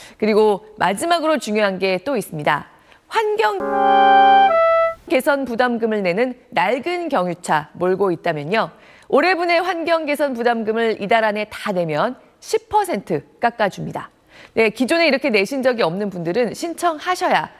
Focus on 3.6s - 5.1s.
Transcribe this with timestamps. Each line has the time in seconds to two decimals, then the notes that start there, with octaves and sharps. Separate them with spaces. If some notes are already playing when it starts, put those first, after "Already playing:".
Already playing: G#3 C#4 G4
3.74 G5
4.47 E5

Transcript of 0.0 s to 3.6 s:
그리고 마지막으로 중요한 게또 있습니다. 환경